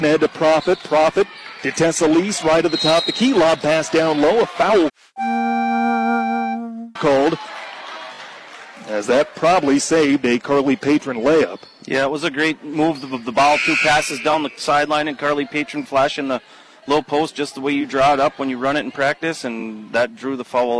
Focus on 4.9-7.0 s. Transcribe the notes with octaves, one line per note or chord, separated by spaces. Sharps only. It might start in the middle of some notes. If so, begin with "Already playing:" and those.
A#3 G5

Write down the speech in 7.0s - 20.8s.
called. As that probably saved a Carly Patron layup. Yeah, it was a great move of the ball. Two passes down the sideline and Carly Patron flashing the low post just the way you draw it up when you run it in practice, and that drew the foul.